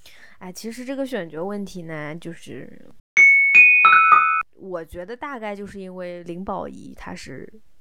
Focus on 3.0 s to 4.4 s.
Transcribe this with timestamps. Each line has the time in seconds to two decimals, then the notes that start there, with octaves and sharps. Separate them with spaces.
3.17 C#7
3.55 D#7
3.85 E6
3.93 F#6
4.12 D#6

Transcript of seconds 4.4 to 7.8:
我觉得大概就是因为林保怡她是